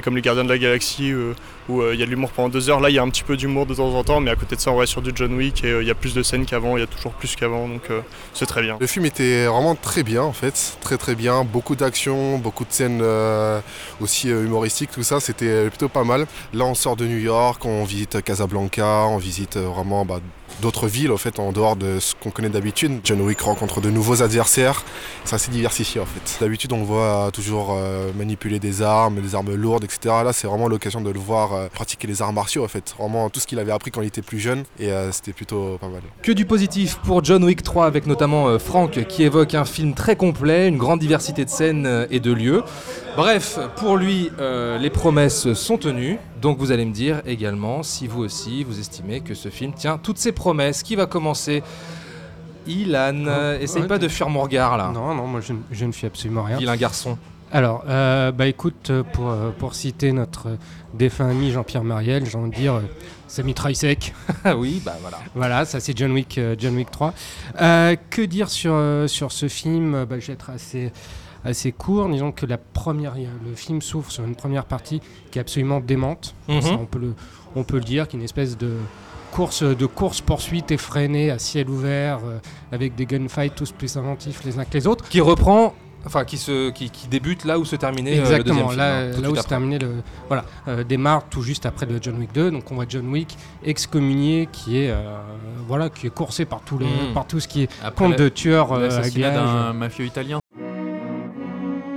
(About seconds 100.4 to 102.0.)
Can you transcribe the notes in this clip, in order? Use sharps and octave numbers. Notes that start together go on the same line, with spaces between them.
B2 F#3 B3 D#4
B2 F#3 A#3
F2 C#3 F#3 B3 C#4